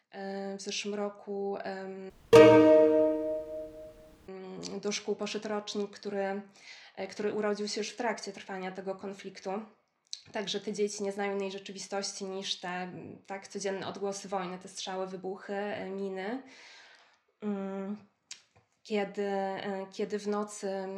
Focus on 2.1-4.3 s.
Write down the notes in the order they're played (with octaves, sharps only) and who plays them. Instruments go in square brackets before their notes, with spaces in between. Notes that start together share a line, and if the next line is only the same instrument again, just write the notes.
[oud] D#4 A#4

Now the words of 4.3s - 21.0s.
do szkół poszedł rocznik, który E, który urodził się już w trakcie trwania tego konfliktu. Także te dzieci nie znają innej rzeczywistości niż te tak codzienne odgłosy wojny, te strzały, wybuchy, e, miny. Mm, kiedy, e, kiedy w nocy,